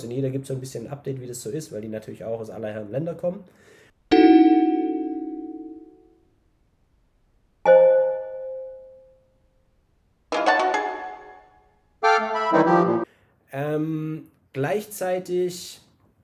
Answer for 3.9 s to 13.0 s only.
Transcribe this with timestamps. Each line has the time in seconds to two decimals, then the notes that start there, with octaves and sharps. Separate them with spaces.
4.11 C#4 D#4 E4 F#4 A4 F#5
7.65 C5 D#5 G#5
10.32 E3 G#3 F4
10.46 C#5 F#5 A5
10.59 F#4
10.74 G#4
12.04 A4 F5 G5 D6 F6
12.20 A3
12.35 E5 B5
12.53 D#3 E3 G3 C4 D#4 E4
12.66 F3 G4
12.85 A#2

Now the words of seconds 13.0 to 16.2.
Ähm, gleichzeitig,